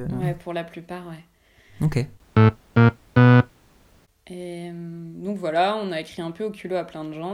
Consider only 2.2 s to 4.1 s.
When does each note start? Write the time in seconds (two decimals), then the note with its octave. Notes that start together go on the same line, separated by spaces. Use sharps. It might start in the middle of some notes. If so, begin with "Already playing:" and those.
2.36 A2
2.76 A#2
3.16 B2